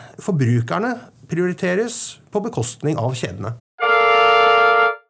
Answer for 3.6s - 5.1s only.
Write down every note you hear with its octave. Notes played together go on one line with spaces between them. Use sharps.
A4 A#4 D5 F5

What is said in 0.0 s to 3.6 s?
forbrukerne prioriteres på bekostning av kjedene.